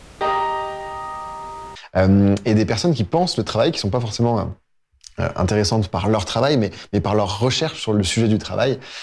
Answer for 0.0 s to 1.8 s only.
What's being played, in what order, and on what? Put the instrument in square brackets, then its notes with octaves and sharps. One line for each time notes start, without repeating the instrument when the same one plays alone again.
[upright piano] G4 D#5 A#5